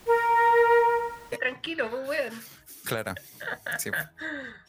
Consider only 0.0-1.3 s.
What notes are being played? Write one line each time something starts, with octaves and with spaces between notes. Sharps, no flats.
A#4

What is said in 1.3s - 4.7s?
que- tranquilo, pues, weón. Claro. Sí.